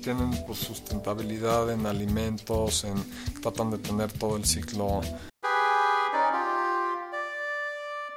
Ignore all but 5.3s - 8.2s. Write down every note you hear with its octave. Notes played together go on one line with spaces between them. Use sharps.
G4 G#4 B4
C#4 D#4 D5
F4 G4
D5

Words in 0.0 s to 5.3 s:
tienen pues, sustentabilidad en alimentos, en, tratan de tener todo el ciclo